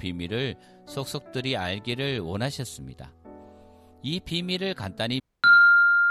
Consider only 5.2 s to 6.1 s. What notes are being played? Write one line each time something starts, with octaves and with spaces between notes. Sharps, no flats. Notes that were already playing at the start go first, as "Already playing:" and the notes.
F6